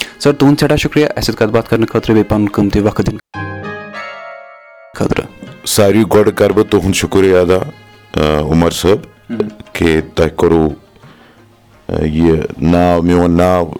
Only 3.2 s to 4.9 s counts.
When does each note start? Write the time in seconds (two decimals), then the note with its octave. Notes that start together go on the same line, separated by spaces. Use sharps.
3.34 G2 D#3 C5 G5 G#5
3.62 G#3 D5 D#5 G#5
3.93 C#5 D5 E5 F5 A#5 C#7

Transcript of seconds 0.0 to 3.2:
سر تُہُنٛد سٮ۪ٹھاہ شُکرِیا اَسہِ سۭتۍ کَتھ باتھ کرنہٕ خٲطرٕ بیٚیہِ پَنُن قۭمتی وقت دِنہٕ